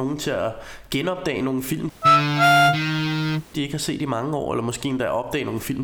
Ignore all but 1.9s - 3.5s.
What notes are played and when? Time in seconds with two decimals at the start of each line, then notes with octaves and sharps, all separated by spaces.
2.05 D3 E5
2.39 F5
2.73 D#3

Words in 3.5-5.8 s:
de ikke har set i mange år, eller måske endda opdage nogle film,